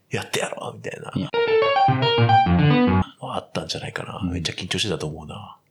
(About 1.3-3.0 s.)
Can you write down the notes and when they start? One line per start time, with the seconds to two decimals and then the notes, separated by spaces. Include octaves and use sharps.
1.34 A#4
1.48 A4
1.62 C#5
1.76 G5
1.88 C3
2.02 A#4
2.18 A#2
2.29 G5
2.46 F2
2.59 D3
2.70 B3
2.87 F#2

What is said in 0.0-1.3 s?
やってやろうみたいな、